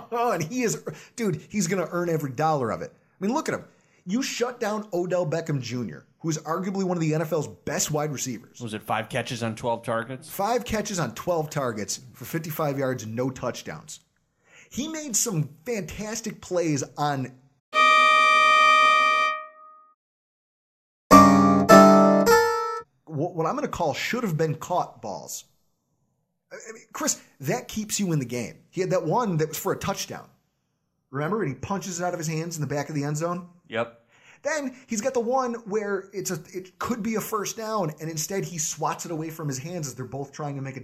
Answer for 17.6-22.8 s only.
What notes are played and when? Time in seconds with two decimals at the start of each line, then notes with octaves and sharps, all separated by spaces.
17.74 D#5 D6
21.11 G2 C#3 D#4 A#5 C#6 D6
21.69 D3 G3 D#4 E4 A4
22.27 A4 A#4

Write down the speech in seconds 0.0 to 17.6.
and he is, dude, he's going to earn every dollar of it. I mean, look at him. You shut down Odell Beckham Jr., who is arguably one of the NFL's best wide receivers. Was it five catches on 12 targets? Five catches on 12 targets for 55 yards and no touchdowns. He made some fantastic plays on